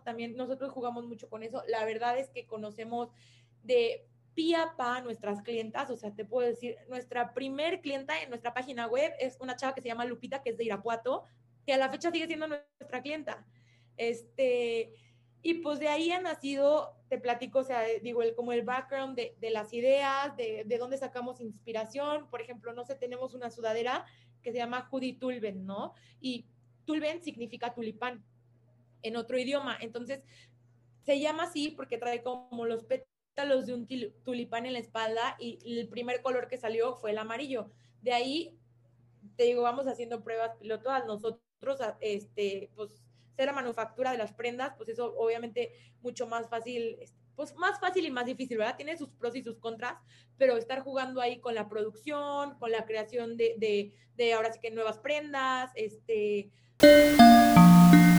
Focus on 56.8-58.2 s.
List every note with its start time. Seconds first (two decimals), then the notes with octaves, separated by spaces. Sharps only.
56.83 D4 D5
57.19 A#3 F5
57.56 F3
57.93 D4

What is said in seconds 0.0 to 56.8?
También nosotros jugamos mucho con eso. La verdad es que conocemos de pía pa nuestras clientas, o sea, te puedo decir, nuestra primer clienta en nuestra página web es una chava que se llama Lupita, que es de Irapuato, que a la fecha sigue siendo nuestra clienta. Este, y pues de ahí ha nacido, te platico, o sea, digo, el, como el background de, las ideas, de, de, dónde sacamos inspiración. Por ejemplo, no sé, tenemos una sudadera que se llama Judy Tulben, ¿no? Y Tulben significa tulipán en otro idioma. Entonces, se llama así porque trae como los pétalos de un tulipán en la espalda y el primer color que salió fue el amarillo. De ahí, te digo, vamos haciendo pruebas piloto a nosotros, este, pues, ser la manufactura de las prendas, pues eso obviamente mucho más fácil, este, pues más fácil y más difícil, ¿verdad? Tiene sus pros y sus contras, pero estar jugando ahí con la producción, con la creación de, de, de ahora sí que nuevas prendas, este,